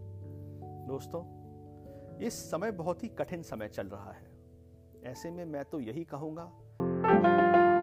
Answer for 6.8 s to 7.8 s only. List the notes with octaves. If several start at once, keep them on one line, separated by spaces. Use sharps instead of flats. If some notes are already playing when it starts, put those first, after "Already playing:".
Already playing: F2 C3 F3
A4
G2 F3 G4
F4
F4
F4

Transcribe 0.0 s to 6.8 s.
दोस्तों इस समय बहुत ही कठिन समय चल रहा है। ऐसे में मैं तो यही कहूँगा